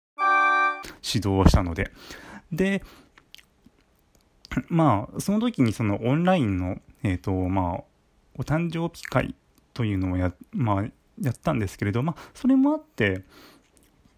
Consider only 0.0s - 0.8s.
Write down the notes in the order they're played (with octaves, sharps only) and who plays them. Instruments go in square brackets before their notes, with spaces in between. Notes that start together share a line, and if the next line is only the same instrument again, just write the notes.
[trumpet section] D4 F#4 G5 [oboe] D6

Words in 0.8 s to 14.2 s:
始動したので。で、まあ、その時にそのオンラインの、えっ、と、まあ、お誕生日会というのをや、まあ、やったんですけれど、まあ、それもあって、